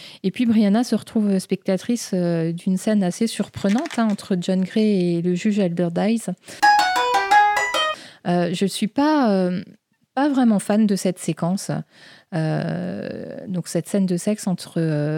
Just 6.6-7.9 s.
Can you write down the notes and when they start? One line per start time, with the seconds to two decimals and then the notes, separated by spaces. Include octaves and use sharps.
6.63 G#5
6.79 F#5
6.96 B4
7.14 G4
7.31 G#4
7.57 B5
7.74 D#5